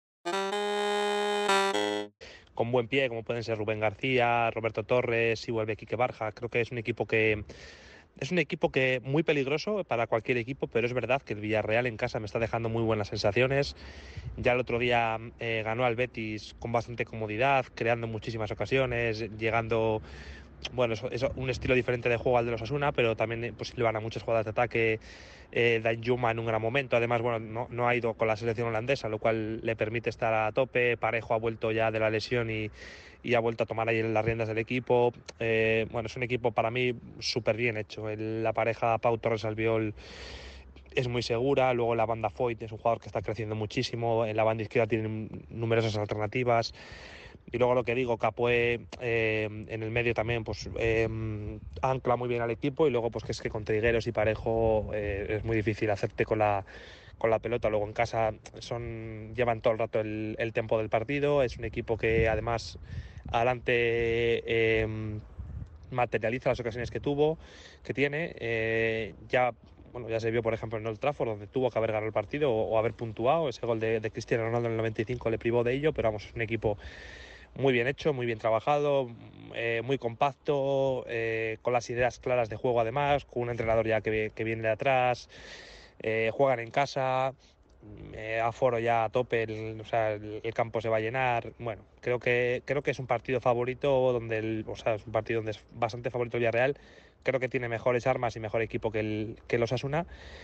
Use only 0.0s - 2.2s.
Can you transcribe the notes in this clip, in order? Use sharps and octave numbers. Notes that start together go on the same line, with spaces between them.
F3
G3
G#3
G3
G#2